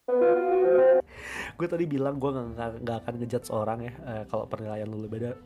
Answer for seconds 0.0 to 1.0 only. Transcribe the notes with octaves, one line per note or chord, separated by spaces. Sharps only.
B3
F4
F#4
F#4
F3
C4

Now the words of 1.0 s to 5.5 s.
Gue tadi bilang gue nggak nggak akan ngejat seorang ya uh, kalau penilaian lu beda